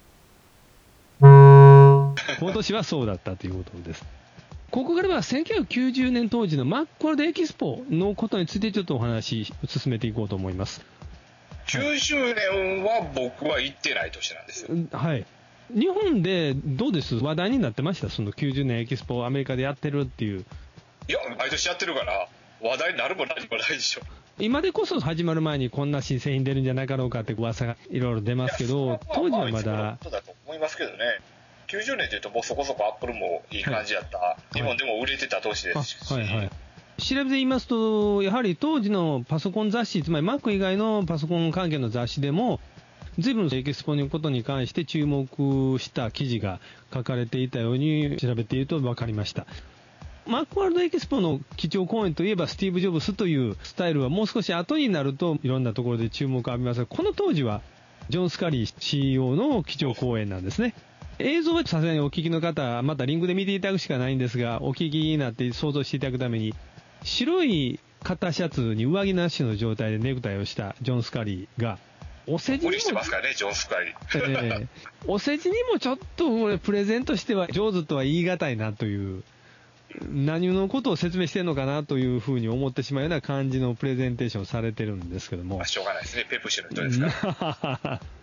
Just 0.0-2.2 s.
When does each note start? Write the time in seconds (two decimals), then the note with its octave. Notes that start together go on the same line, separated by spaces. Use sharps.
1.23 C#3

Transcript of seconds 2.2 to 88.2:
この年はそうだったということです。ここからは1990年当時のマックワールドエキスポのことについてちょっとお話進めていこうと思います。90年は僕は行ってない年なんですよ。はい。日本でどうです？話題になってました？その90年エキスポをアメリカでやってるっていう。いや、毎年やってるから、話題になるも何もないでしょ。今でこそ始まる前にこんな新製品出るんじゃなかろうかって噂がいろいろ出ますけいどや、当時はまだ、そうだと思いますけどね。90年というともうそこそこアップルもいい感じやった。日本でも売れてた年ですし。あはいはい。調べて言いますと、やはり当時のパソコン雑誌、つまり Mac 以外のパソコン関係の雑誌でも、随分エキスポのことに関して注目した記事が書かれていたように調べていると分かりました。マックワールドエキスポの基調講演といえばスティーブ・ジョブスというスタイルはもう少し後になるといろんなところで注目を浴びますが、この当時は ジョン・スカリー CEO の基調講演なんですね。映像はさすがにお聞きの方、またリンクで見ていただくしかないんですが、お聞きになって想像していただくために、白い肩シャツに上着なしの状態でネクタイをしたジョン・スカリーが、お世辞に無理してもますからね、ジョン・スカリー。ええお世辞にもちょっとこれプレゼントしては上手とは言い難いなという、何のことを説明してるのかなというふうに思ってしまうような感じのプレゼンテーションをされてるんですけどもまあ、。しょうがないですね。ペプシの人ですから。